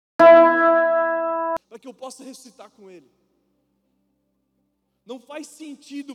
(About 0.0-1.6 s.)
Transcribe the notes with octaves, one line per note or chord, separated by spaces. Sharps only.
E4